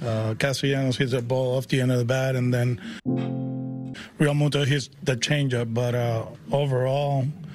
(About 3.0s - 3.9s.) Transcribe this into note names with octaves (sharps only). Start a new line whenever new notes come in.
C3 F3 A3 C4 F4